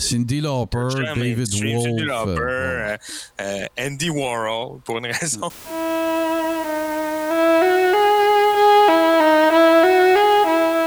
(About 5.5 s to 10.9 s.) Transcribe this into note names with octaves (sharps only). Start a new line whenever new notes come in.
E4
D#4
E4
F#4
G#4
G#4
E4
D#4
E4
F#4
G#4
E4